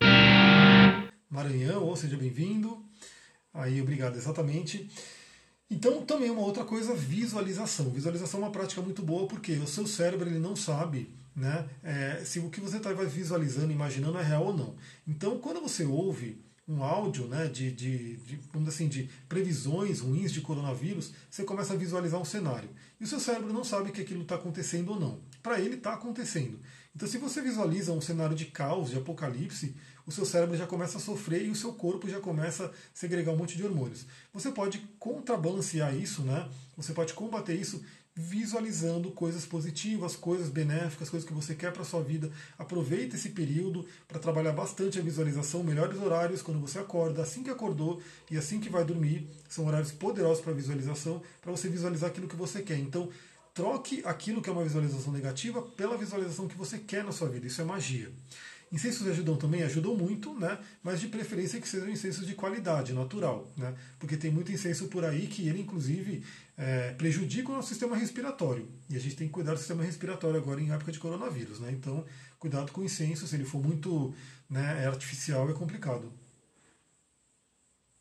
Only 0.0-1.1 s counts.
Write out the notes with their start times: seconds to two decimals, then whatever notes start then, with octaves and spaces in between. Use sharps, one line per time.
0.02 G3 A#4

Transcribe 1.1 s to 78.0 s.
Maranhão, ou seja bem-vindo. Aí, obrigado, exatamente. Então, também uma outra coisa, visualização. Visualização é uma prática muito boa porque o seu cérebro ele não sabe né, é, se o que você está visualizando, imaginando é real ou não. Então, quando você ouve um áudio né, de, de, de, assim, de previsões ruins de coronavírus, você começa a visualizar um cenário. E o seu cérebro não sabe que aquilo está acontecendo ou não. Para ele está acontecendo. Então, se você visualiza um cenário de caos, de apocalipse, o seu cérebro já começa a sofrer e o seu corpo já começa a segregar um monte de hormônios. Você pode contrabalancear isso, né? Você pode combater isso visualizando coisas positivas, coisas benéficas, coisas que você quer para sua vida. Aproveite esse período para trabalhar bastante a visualização, melhores horários quando você acorda, assim que acordou e assim que vai dormir, são horários poderosos para visualização, para você visualizar aquilo que você quer. Então, troque aquilo que é uma visualização negativa pela visualização que você quer na sua vida. Isso é magia. Incensos ajudam também? Ajudam muito, né? mas de preferência que sejam incensos de qualidade, natural. Né? Porque tem muito incenso por aí que ele, inclusive, é, prejudica o nosso sistema respiratório. E a gente tem que cuidar do sistema respiratório agora em época de coronavírus. Né? Então, cuidado com o incenso, se ele for muito né, é artificial, é complicado.